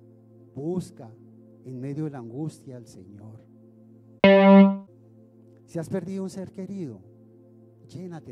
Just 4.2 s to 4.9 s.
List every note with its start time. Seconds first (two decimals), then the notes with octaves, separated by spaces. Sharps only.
4.24 G3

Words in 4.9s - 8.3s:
Si has perdido un ser querido, llénate